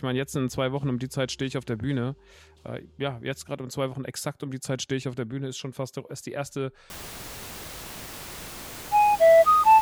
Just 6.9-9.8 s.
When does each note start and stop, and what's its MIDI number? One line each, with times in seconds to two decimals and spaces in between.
8.92 9.14 80
9.20 9.41 76
9.46 9.65 87
9.65 9.78 81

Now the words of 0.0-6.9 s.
Ich meine, jetzt in zwei Wochen um die Zeit stehe ich auf der Bühne. Äh, ja, jetzt gerade um zwei Wochen exakt um die Zeit stehe ich auf der Bühne. Ist schon fast ist die erste